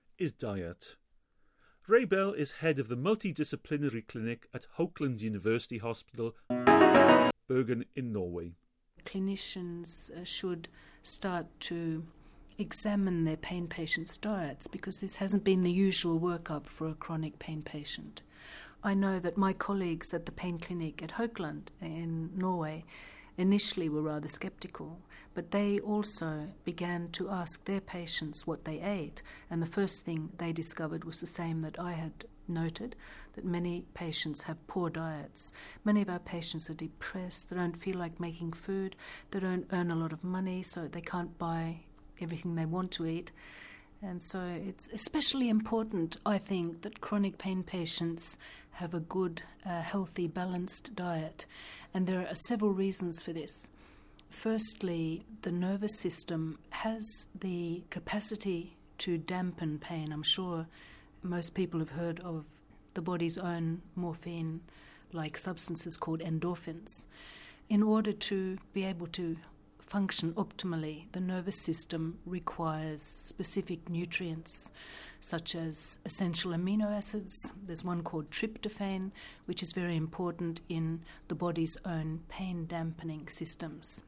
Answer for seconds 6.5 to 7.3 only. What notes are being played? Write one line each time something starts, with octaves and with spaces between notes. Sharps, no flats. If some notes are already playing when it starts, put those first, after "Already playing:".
Already playing: B2
F#2 E4 G#4
D#4 F#4
F#2 C#4 E4
B3 D#4